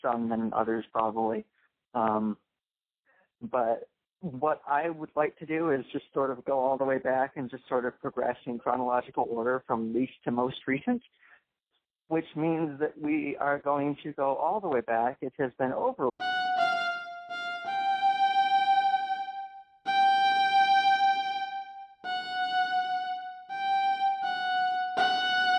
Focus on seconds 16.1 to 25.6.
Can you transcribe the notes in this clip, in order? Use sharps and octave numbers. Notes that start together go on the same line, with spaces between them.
F#5
F5
F5
G5
G5
F#5
G5
F#5
F#5